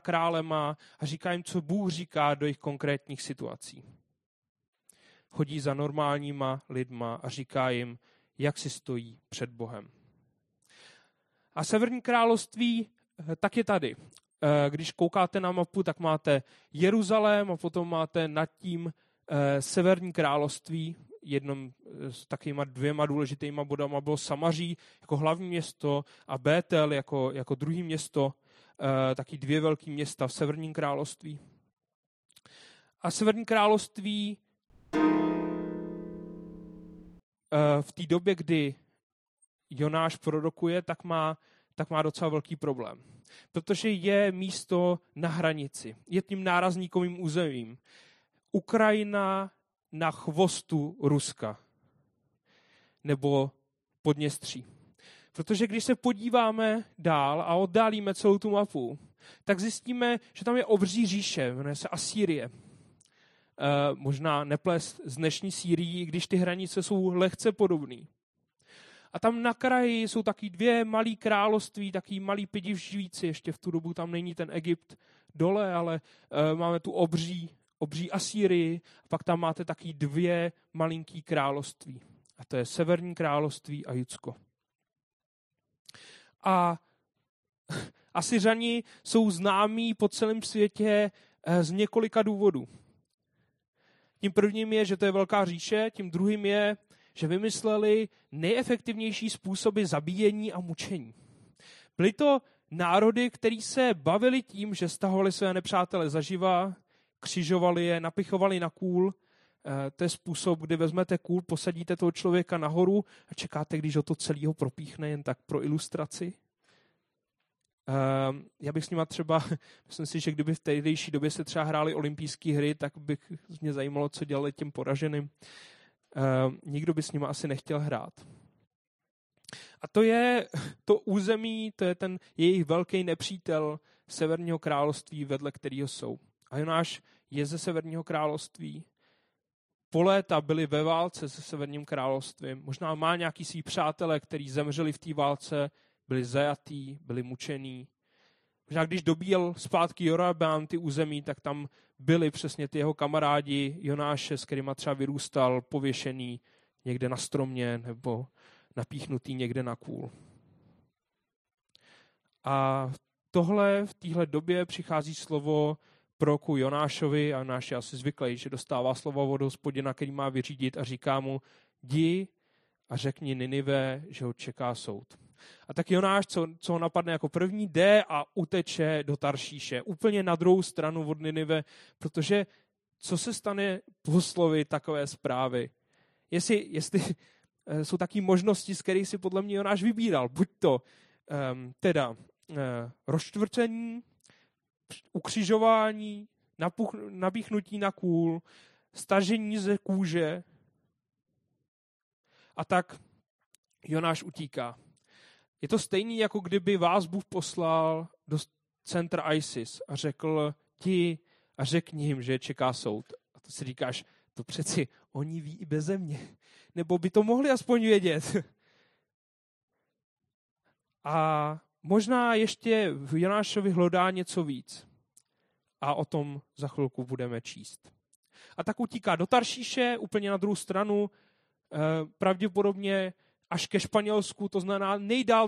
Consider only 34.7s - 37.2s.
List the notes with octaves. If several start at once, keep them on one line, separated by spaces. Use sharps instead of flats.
F3 G#3 A3 B3 D#4 A#4